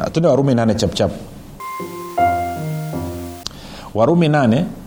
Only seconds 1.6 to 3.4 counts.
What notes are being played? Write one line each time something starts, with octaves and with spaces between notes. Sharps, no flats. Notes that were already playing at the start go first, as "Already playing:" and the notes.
Already playing: C6
F3
F2 F5
D#3
F2